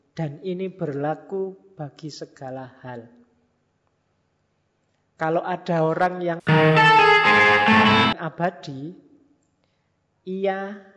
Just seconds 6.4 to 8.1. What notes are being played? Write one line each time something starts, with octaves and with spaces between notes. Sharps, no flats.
D#3
A4 A5
G#4
G#4 C5
G#2 A3
C2 E4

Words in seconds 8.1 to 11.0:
abadi, ia